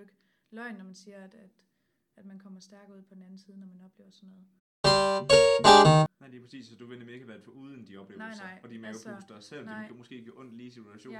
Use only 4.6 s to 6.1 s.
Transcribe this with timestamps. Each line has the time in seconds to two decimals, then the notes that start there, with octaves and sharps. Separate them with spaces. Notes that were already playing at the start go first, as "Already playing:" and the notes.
4.85 G3 C6
5.30 A#4 C#5
5.64 G#3 D4 G4 G#4 D5
5.85 D#3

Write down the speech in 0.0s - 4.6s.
ikke løgn, når man siger, at, at, at man kommer stærkere ud på den anden side, når man oplever sådan noget.